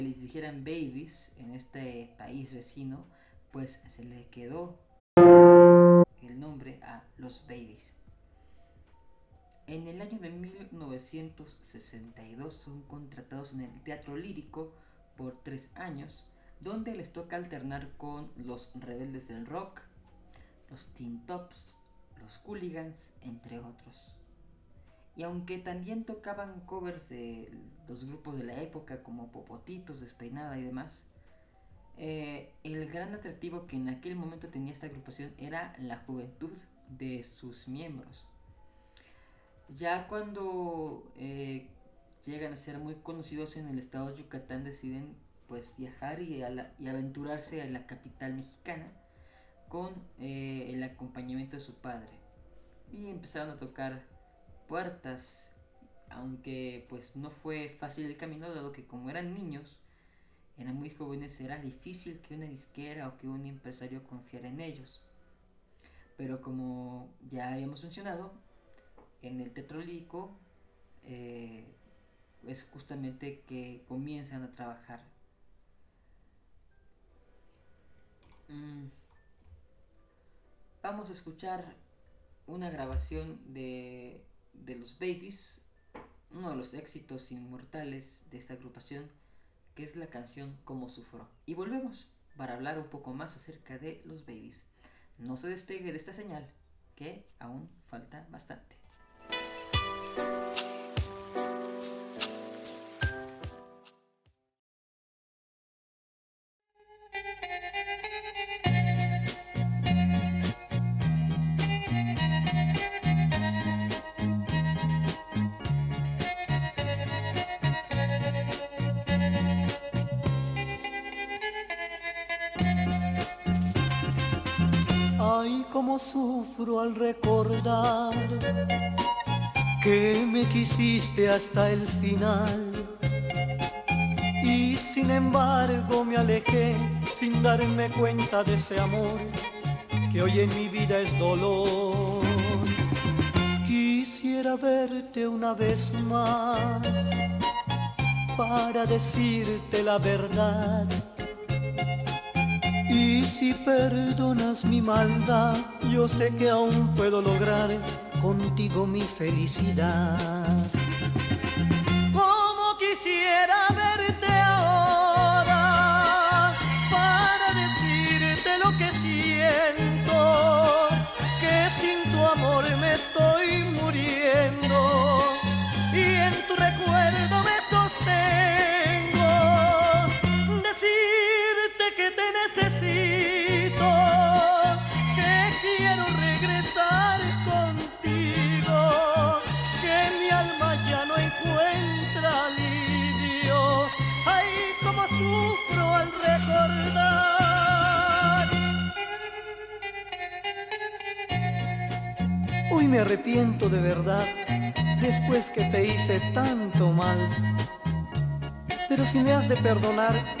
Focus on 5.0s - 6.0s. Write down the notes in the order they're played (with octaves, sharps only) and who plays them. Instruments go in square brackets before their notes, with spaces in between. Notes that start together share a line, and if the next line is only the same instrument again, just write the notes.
[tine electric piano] F3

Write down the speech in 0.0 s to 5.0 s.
les dijeran babies en este país vecino, pues se le quedó